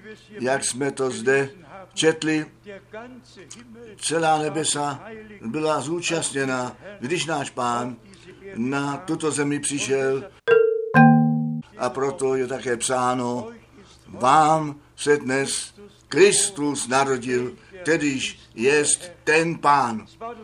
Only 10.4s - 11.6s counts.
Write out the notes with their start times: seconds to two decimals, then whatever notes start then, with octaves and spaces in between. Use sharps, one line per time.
10.48 A4 A#4
10.94 D#3 A#3 G5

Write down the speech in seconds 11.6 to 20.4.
a proto je také psáno, vám se dnes Kristus narodil, kterýž jest ten pán.